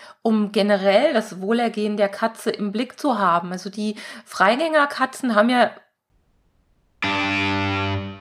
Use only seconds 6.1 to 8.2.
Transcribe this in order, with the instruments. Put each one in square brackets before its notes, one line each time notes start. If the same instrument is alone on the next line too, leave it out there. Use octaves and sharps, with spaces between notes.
[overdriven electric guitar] G2 D4